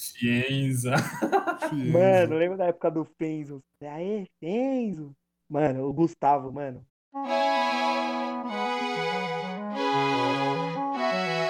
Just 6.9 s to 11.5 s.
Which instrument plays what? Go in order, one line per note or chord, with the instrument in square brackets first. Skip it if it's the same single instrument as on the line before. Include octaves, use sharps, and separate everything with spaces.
[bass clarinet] C#4
[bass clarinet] B3 [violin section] E4 C#5 G#5
[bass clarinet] C#4
B3
B3
B3
[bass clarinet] G#3 [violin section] G#4 B4 F#5
[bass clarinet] B3
B3
E3
F#3
E3
F#3
G#3
[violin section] C#4 G#4 B4 G#5
[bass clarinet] C#3
B2
C#3
E3
C#4
[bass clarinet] B3 [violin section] F#4 E5 G#5
[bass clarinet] F#3
E3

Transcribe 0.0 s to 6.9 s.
Fienzo. Mano, lembra da época do Fenzo? Aê, Fenzo. Mano, o Gustavo, mano.